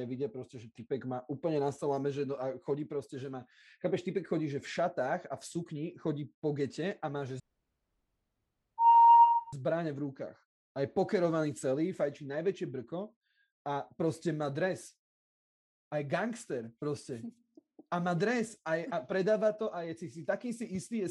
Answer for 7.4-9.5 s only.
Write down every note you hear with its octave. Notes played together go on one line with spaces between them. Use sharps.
A#5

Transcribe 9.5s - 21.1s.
zbráne v rukách. A je pokerovaný celý, fajčí najväčšie brko a proste má dres. Aj gangster proste. A má dres aj, a predáva to a je si, si taký si istý je